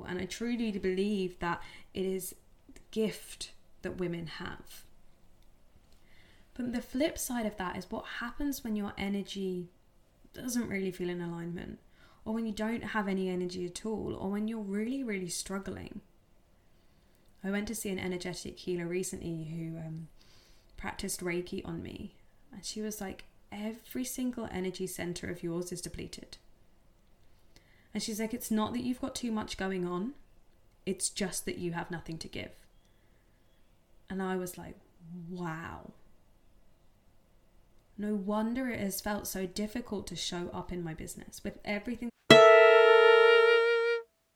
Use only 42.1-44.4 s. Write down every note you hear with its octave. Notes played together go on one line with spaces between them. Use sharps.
A4 A#4 E5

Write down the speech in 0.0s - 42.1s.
And I truly believe that it is the gift that women have. But the flip side of that is what happens when your energy doesn't really feel in alignment, or when you don't have any energy at all, or when you're really, really struggling. I went to see an energetic healer recently who um, practiced Reiki on me, and she was like, Every single energy center of yours is depleted. And she's like, It's not that you've got too much going on, it's just that you have nothing to give. And I was like, Wow. No wonder it has felt so difficult to show up in my business with everything